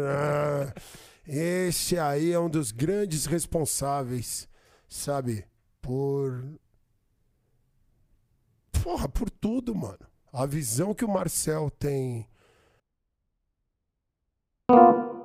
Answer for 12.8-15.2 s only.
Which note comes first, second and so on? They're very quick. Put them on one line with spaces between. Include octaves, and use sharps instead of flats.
B3 A#3 F4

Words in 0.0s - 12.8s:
né? Esse aí é um dos grandes responsáveis, sabe? Por. Porra, por tudo, mano. A visão que o Marcel tem